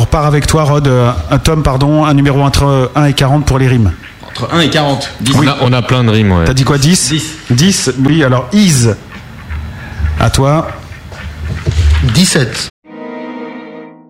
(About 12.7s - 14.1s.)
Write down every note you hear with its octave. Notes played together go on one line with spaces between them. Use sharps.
E3 A3 B3 C4 D#4 A#4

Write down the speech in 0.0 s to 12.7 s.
repart avec toi, Rod. euh, un tome, pardon, un numéro entre 1 et 40 pour les rimes. Entre 1 et 40. 10. On, a, on a plein de rimes, ouais. T'as dit quoi, 10 10. 10, oui, alors is. À toi. 17.